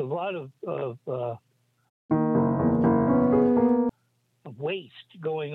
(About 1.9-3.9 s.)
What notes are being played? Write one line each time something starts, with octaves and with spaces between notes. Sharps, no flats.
D#3 A#3
F#1
E2 A#3
F#1
B3 C#4
G#4
A#3